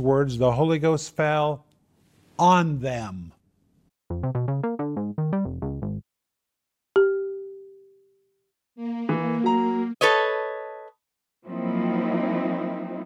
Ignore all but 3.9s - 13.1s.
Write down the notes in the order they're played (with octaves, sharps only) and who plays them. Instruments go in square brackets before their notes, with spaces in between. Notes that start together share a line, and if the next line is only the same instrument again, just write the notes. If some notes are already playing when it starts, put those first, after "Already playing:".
[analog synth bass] F2
C3
B2
C#3
A#3
D3
G#2
D#3
G3
F1
C#2
G#1
[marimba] G4
[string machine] A#3
[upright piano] E3
F#3 A#5
[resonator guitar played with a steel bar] A4 B4 C#5 D#5
[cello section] F3 F#3 A#3 C4 D#4 E4